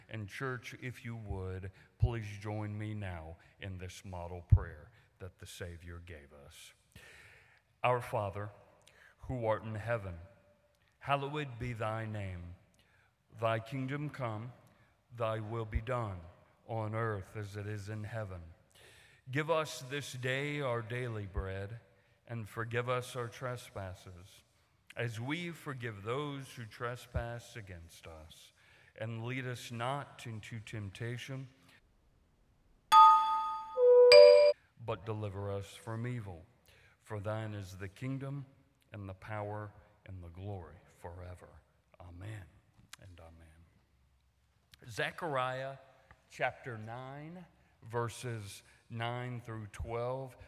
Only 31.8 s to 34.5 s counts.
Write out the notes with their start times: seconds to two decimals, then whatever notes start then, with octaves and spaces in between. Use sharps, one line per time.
32.92 A5 D#6
33.78 B4
34.12 D5